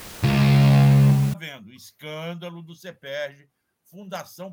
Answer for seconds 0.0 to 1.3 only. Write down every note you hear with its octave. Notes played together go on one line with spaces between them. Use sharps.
C#2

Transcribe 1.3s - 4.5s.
vendo: escândalo do CEPERJ. Fundação